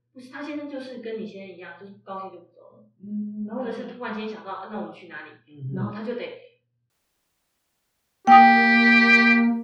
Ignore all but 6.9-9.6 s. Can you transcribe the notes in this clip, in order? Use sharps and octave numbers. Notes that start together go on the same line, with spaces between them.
A#3 G4 G5 D#6